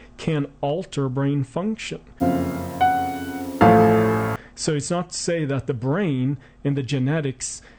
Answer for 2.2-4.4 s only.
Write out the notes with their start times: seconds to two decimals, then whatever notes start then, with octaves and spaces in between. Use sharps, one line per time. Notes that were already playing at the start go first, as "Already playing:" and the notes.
Already playing: F#1 F2 C#3 F3 C4 F5
2.81 F#5
3.61 A1 A2 F3 A3 F5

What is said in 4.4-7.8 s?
So it's not to say that the brain and the genetics